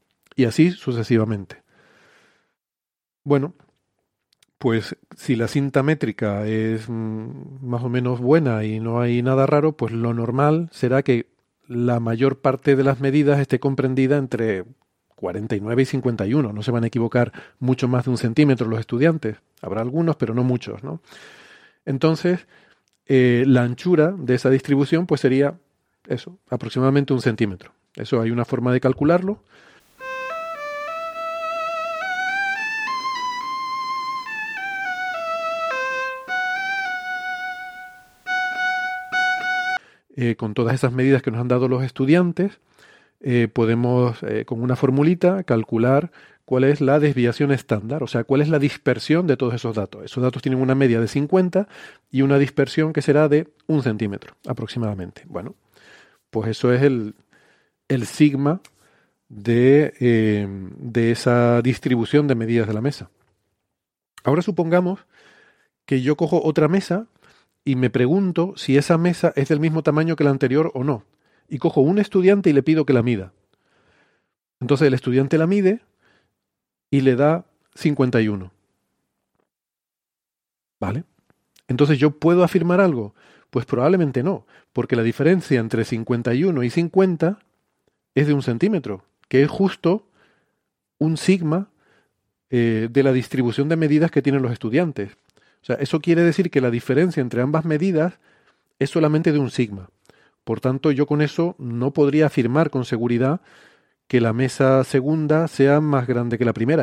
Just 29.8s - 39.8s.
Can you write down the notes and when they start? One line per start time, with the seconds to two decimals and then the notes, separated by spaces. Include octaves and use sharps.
30.01 C5
30.30 E5
30.58 D5
30.87 E5
31.15 E5
32.01 F#5
32.29 G5
32.58 A5
32.87 C6
33.15 B5
33.43 C6
34.29 A5
34.57 G5
34.85 F#5
35.14 E5
35.71 C5
36.29 F#5
36.56 G5
36.85 F#5
38.27 F#5
38.55 F#5
39.12 F#5
39.41 F#5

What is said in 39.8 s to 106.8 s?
Eh, con todas esas medidas que nos han dado los estudiantes, eh, podemos con una formulita calcular cuál es la desviación estándar, o sea, cuál es la dispersión de todos esos datos. Esos datos tienen una media de 50 y una dispersión que será de un centímetro aproximadamente. Bueno, pues eso es el, el sigma de, eh, de esa distribución de medidas de la mesa. Ahora supongamos que yo cojo otra mesa y me pregunto si esa mesa es del mismo tamaño que la anterior o no. Y cojo un estudiante y le pido que la mida. Entonces el estudiante la mide y le da 51. ¿Vale? Entonces yo puedo afirmar algo. Pues probablemente no, porque la diferencia entre 51 y 50 es de un centímetro, que es justo un sigma eh, de la distribución de medidas que tienen los estudiantes. O sea, eso quiere decir que la diferencia entre ambas medidas es solamente de un sigma. Por tanto, yo con eso no podría afirmar con seguridad que la mesa segunda sea más grande que la primera.